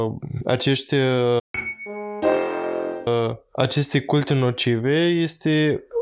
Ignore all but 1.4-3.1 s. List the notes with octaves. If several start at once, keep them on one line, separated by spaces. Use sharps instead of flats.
C#7
G#3
F1 D#4 G4 C5